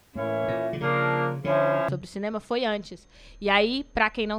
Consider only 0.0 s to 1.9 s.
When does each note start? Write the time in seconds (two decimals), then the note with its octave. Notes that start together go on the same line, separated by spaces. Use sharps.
0.15 A2 E3 A#3 C#4 E4
0.48 A#2
0.73 D3
0.80 C#3 F3 A#3 D4
1.44 D3 F3 C#4 E4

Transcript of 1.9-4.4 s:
sobre cinema foi antes. E aí, para quem não